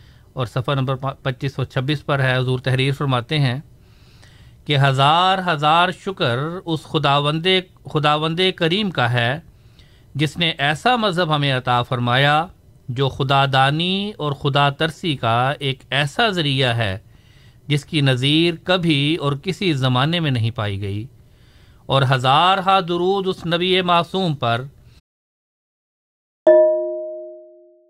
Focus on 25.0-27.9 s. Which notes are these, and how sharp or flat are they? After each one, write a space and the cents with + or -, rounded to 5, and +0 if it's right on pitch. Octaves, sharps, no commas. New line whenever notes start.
F4 +0 D#5 +0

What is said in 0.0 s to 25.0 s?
اور صفحہ نمبر پچیس سو چھبیس پر ہے، حضور تحریر فرماتے ہیں کہ ہزار ہزار شکر اس خدا وند خدا وند کریم کا ہے جس نے ایسا مذہب ہمیں عطا فرمایا جو خدا دانی اور خدا ترسی کا ایک ایسا ذریعہ ہے جس کی نظیر کبھی اور کسی زمانے میں نہیں پائی گئی، اور ہزار ہا درود اس نبی معصوم پر،